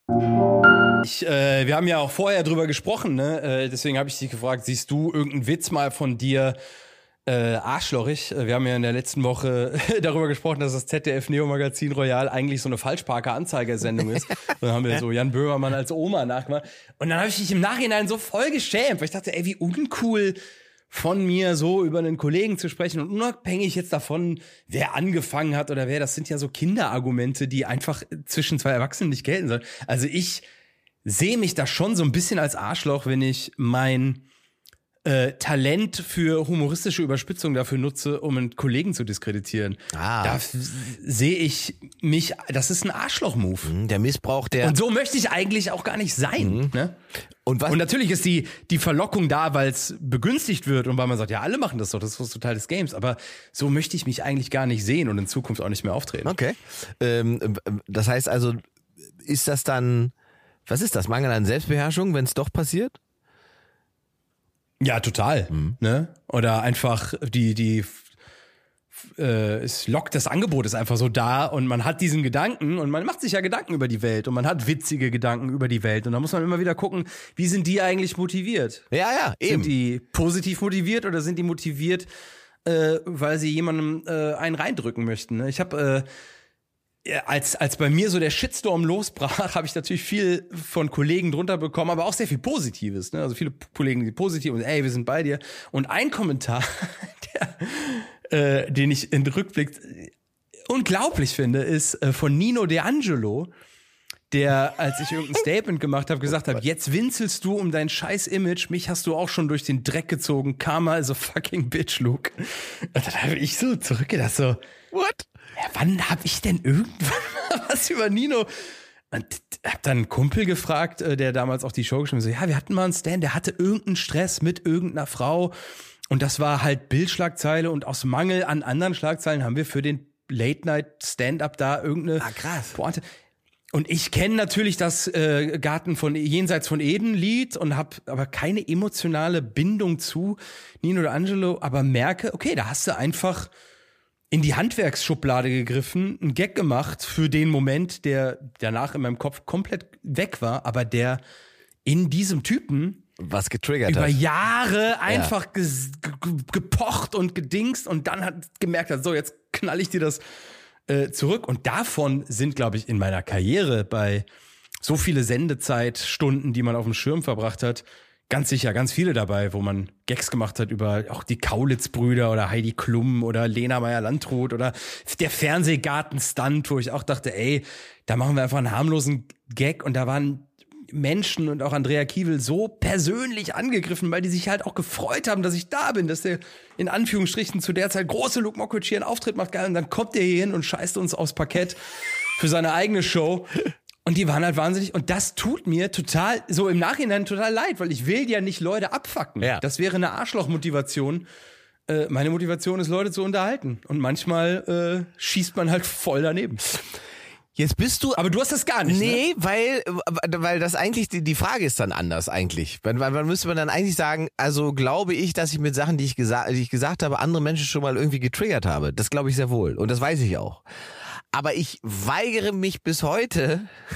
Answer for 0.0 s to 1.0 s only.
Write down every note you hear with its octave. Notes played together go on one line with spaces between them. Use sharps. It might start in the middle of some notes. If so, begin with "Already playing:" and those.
A#2
G3 D4
A#2 F6